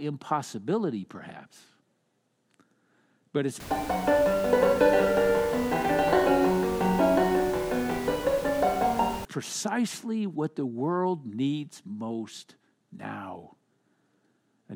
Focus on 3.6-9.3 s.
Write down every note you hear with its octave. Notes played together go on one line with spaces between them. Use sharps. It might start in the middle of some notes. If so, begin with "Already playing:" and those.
D4 G5
F#3 F#5
D4 D5
G3
B3
B4
G3 C#5
D4 B4
G4
G3 A#4
D4 A#4
E3
B3
E3 G4
D4 G4
G4
E3 F#4
C#4 F#4
F#3
A#3
F#3 G4
C#4 E4
F#3 F#4
D4
E3
B3
E3 G4
D4 B4
E3 C#5
C#4 D5
G3 F#5
A#3 F#5
G3 A#5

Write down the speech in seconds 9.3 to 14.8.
precisely what the world needs most now. A